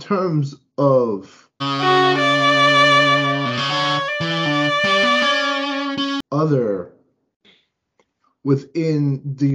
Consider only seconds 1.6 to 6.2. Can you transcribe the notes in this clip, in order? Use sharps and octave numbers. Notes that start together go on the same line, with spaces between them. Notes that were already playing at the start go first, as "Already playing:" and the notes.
Already playing: C#3
F#4
D5
B2
C#3
D3 C#5
D5
E3
D3
G3
B3
C#4
C#4